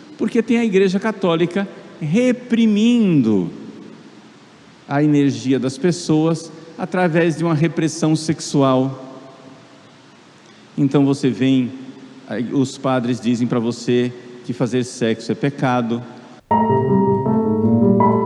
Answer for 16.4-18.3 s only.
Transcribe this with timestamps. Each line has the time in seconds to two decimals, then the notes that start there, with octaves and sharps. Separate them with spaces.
16.51 A3 A#5
16.69 C3
16.88 G3
17.07 C3
17.26 A3
17.44 G#2
17.63 A#2
17.82 G3
18.00 A3 B5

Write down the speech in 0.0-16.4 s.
porque tem a Igreja Católica reprimindo a energia das pessoas através de uma repressão sexual. Então você vem, os padres dizem para você que fazer sexo é pecado,